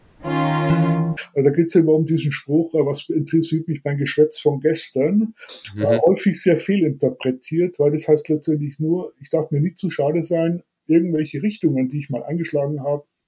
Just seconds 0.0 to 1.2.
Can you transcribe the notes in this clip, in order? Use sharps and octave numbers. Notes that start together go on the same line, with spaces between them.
D#3 C#4 F4
E3